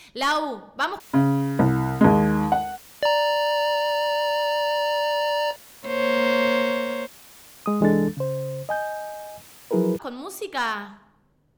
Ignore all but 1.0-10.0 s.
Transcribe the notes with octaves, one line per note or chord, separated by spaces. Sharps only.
C#3
C2
D#2 G#3
F#5
D5 A#5
A#3 C5 C#5
G#3 D#6
C2 E3 G#3 D4 A4 A6
C#3 C5
D#5 G#5 G6
F3 F#3 E4 G#4 A#4 B4